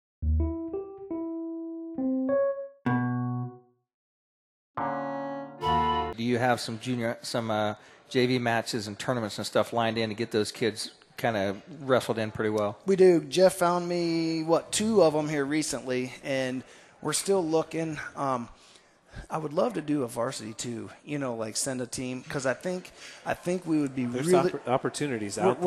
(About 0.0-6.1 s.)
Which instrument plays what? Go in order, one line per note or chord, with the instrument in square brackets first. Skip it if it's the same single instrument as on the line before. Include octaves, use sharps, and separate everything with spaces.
[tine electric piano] D#2
E4
G4
E4
C4
C#5
[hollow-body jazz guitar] B2
[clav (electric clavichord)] A#2 D3 [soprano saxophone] C#4
[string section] D#2 F4 F#4 [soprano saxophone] A4 [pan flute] B5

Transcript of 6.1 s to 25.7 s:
Do you have some junior, some uh, JV matches and tournaments and stuff lined in to get those kids kind of wrestled in pretty well? We do. Jeff found me what two of them here recently, and we're still looking. Um, I would love to do a varsity too. You know, like send a team because I think I think we would be There's really oppor- opportunities we're, out there.